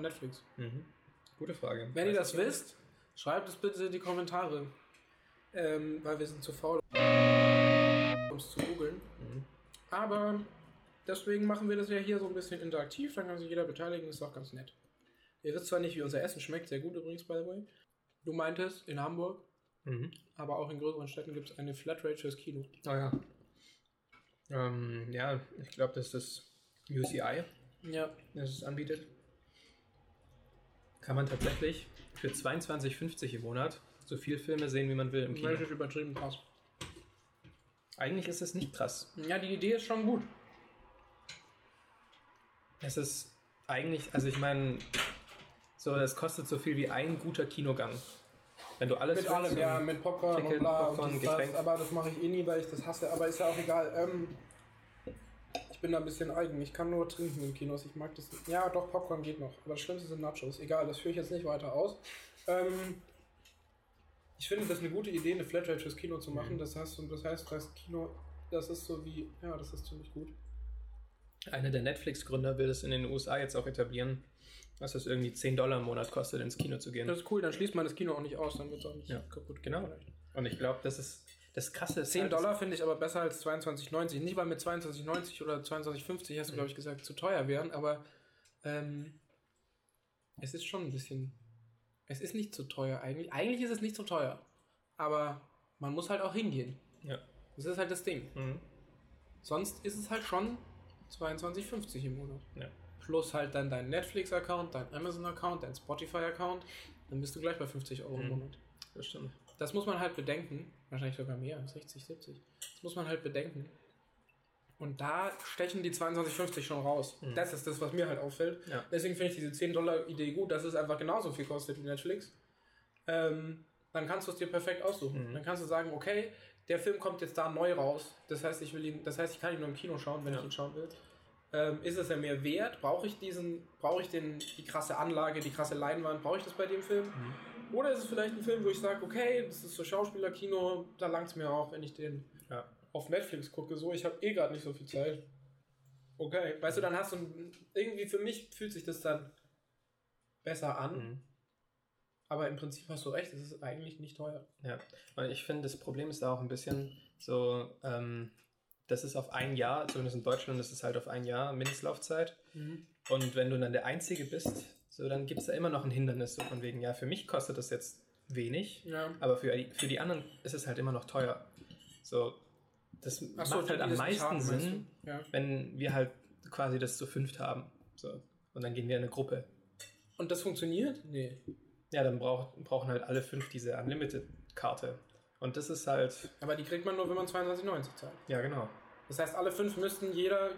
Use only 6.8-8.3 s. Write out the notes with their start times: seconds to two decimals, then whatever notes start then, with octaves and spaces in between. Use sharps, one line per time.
6.96 B2 D4 C5 C#5 D#5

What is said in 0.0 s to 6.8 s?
Netflix. Mhm. Gute Frage. Wenn ihr Weiß das ich nicht. wisst, schreibt es bitte in die Kommentare. Ähm, weil wir sind zu faul,